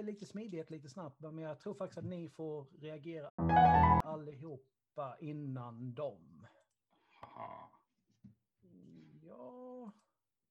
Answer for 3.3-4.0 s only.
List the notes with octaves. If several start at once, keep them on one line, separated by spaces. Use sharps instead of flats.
E2
G#5
E3 F#5
G#5
E1 A5
B5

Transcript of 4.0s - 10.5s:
allihopa innan dem. Haha. Ja,